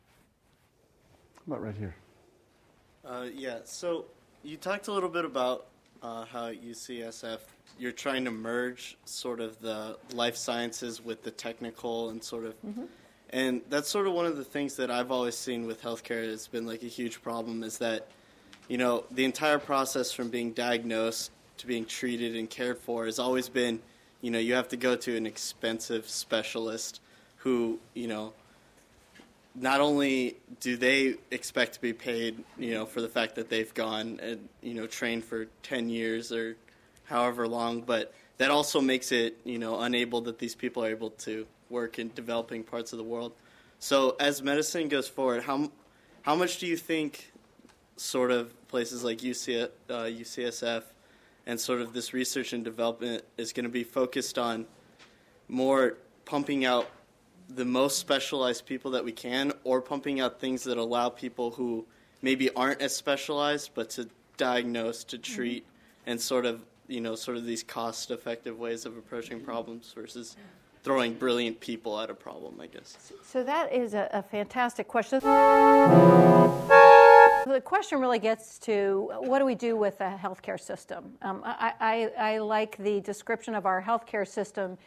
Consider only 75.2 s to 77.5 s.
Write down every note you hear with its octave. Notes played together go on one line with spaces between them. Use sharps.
C#4 A4
C#3 E3 F3 B3
A#4 C#5 G#5 A5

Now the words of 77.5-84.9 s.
The question really gets to what do we do with a healthcare system? Um, I, I, I, like the description of our healthcare system.